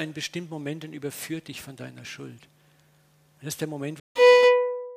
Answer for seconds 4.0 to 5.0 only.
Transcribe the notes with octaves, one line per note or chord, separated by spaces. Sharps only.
B4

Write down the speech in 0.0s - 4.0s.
einem bestimmten Moment und überführt dich von deiner Schuld. Das ist der Moment,